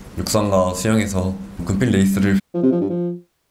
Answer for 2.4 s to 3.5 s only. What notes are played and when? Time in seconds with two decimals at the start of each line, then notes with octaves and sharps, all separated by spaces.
2.54 F3
2.63 C3
2.72 F3
2.81 G2
2.90 F3